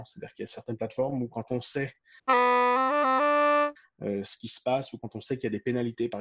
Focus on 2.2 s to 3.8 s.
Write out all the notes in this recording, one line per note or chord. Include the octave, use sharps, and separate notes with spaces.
C4
B3
C4
D4
C4
D4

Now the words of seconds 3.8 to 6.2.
euh, ce qui se passe ou quand on sait qu'il y a des pénalités, par